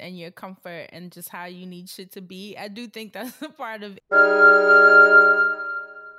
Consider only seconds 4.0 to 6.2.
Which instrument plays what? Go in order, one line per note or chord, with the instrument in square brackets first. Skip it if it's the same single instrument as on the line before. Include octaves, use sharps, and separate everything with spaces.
[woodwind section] G3 D#4 G#4 F6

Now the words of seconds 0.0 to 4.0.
and your comfort and just how you need shit to be. I do think that's a part of